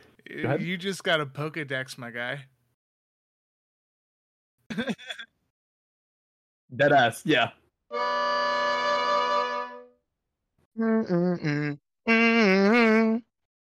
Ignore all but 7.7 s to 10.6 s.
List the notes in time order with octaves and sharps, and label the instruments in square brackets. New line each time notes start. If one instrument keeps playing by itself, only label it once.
[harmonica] B3 D5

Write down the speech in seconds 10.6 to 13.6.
Mm-mm-mm. Mm-mm.